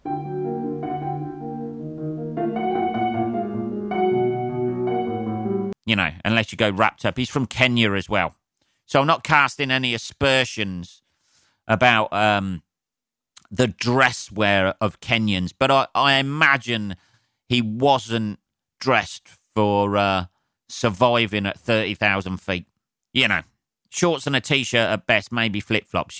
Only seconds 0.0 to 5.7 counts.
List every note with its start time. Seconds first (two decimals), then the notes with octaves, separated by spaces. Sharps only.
0.05 D3 G5
0.25 F#3
0.44 A#3
0.64 D3
0.83 D3 F#5
1.02 D3 G5
1.22 D3
1.40 A#3
1.60 A#3
1.79 D#3
1.98 D#3
2.17 A#3
2.37 A3 F5
2.56 F#3 F#5
2.71 G5
2.75 A3 F#5
2.94 A#2 F#5
3.14 A#2 F5
3.33 G#3 F5
3.53 A#2
3.72 G#3
3.91 F#3 F#5
4.11 B2
4.30 B2
4.49 B2
4.68 F#3
4.87 A#3 F#5
5.07 A2
5.26 A2
5.45 G3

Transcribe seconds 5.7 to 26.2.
You know, unless you go wrapped up. He's from Kenya as well, so I'm not casting any aspersions about um, the dress wear of Kenyans, but I, I imagine he wasn't dressed for uh, surviving at 30,000 feet. You know, shorts and a t shirt at best, maybe flip flops.